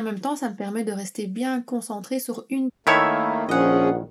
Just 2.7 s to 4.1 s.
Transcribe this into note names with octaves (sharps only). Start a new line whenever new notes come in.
D#3 A3 A#3 E4 C#5 E5 A5 B5
A#1 F3 C#4 G#4 D#5 F#5